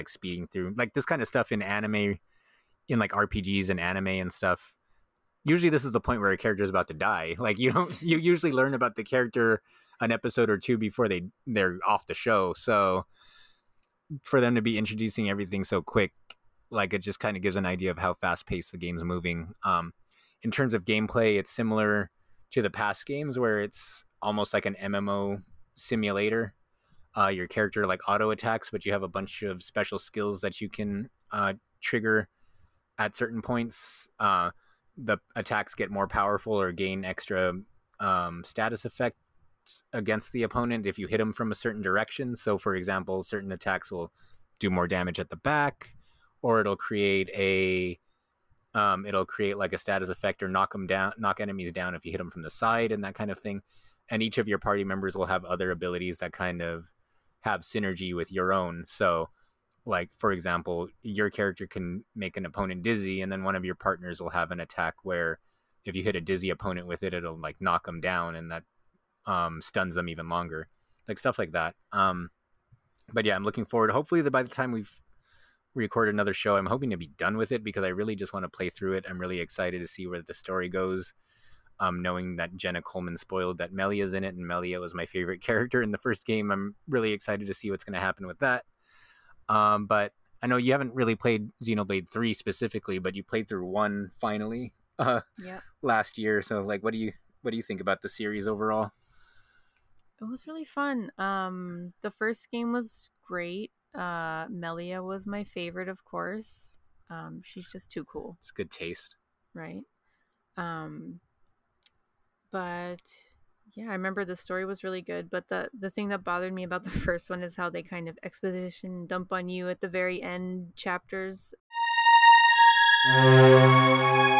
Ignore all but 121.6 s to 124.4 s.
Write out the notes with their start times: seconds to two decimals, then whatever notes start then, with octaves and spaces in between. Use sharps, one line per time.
121.70 A#5
122.47 G#6
123.03 C3
123.43 C#6
123.98 G#5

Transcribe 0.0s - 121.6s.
like speeding through like this kind of stuff in anime, in like RPGs and anime and stuff. Usually, this is the point where a character is about to die. Like you don't, you usually learn about the character an episode or two before they they're off the show. So for them to be introducing everything so quick, like it just kind of gives an idea of how fast paced the game's moving. Um, in terms of gameplay, it's similar to the past games where it's almost like an MMO simulator. Uh, your character like auto attacks, but you have a bunch of special skills that you can uh, trigger at certain points. Uh, the attacks get more powerful or gain extra um, status effects against the opponent if you hit them from a certain direction. So, for example, certain attacks will do more damage at the back, or it'll create a um, it'll create like a status effect or knock them down, knock enemies down if you hit them from the side and that kind of thing. And each of your party members will have other abilities that kind of have synergy with your own. So, like for example, your character can make an opponent dizzy, and then one of your partners will have an attack where if you hit a dizzy opponent with it, it'll like knock them down, and that um, stuns them even longer, like stuff like that. Um, but yeah, I'm looking forward. Hopefully, that by the time we've recorded another show, I'm hoping to be done with it because I really just want to play through it. I'm really excited to see where the story goes. Um, knowing that Jenna Coleman spoiled that Melia's in it, and Melia was my favorite character in the first game, I'm really excited to see what's going to happen with that. Um, but I know you haven't really played Xenoblade 3 specifically, but you played through one finally uh, Yeah. last year. So, like, what do you what do you think about the series overall? It was really fun. Um, the first game was great. Uh, Melia was my favorite, of course. Um, she's just too cool, It's good taste. right? Um, but yeah, I remember the story was really good. But the the thing that bothered me about the first one is how they kind of exposition dump on you at the very end chapters.